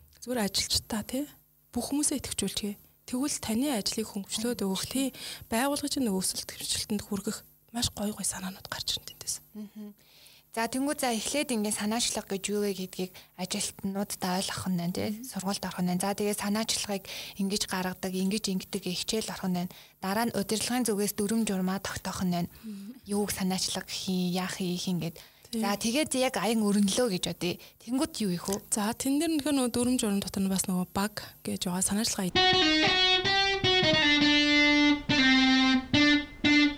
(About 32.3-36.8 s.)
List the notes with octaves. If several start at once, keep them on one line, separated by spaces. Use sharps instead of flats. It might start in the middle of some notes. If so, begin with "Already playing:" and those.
F#4
F#4
D#4
G4
F#4
G4
F#4
D#4
D#4
D4
D4
D4
C4
D4
D4